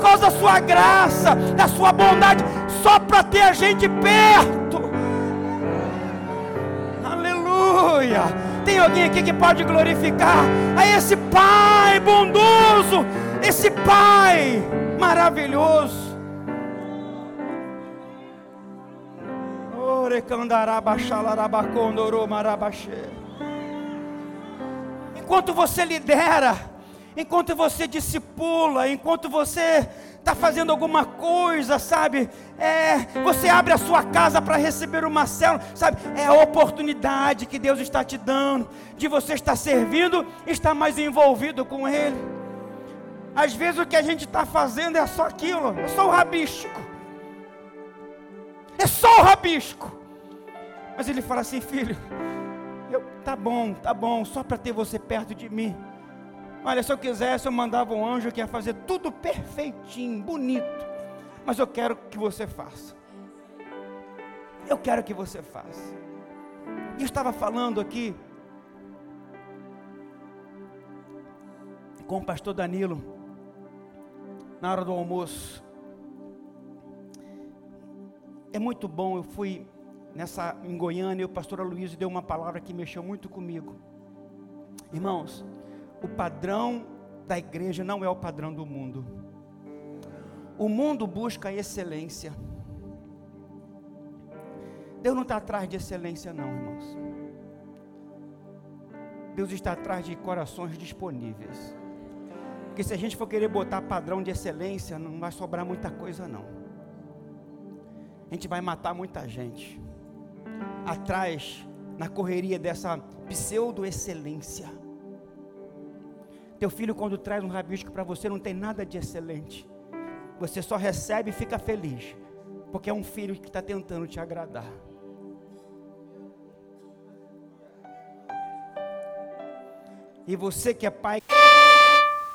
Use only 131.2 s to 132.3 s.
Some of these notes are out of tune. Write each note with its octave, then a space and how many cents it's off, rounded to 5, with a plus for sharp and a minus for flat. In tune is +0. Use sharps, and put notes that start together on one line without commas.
D5 +5